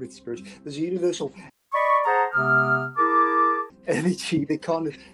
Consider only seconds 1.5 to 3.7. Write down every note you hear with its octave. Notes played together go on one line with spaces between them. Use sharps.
D5 D#5 B5 C#6
G#4 C5 F#5 A5 A#5
C3 G#3 B3 D#6 F6
E4 G#4 A#4 A5 D6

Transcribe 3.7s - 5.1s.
energy that kind of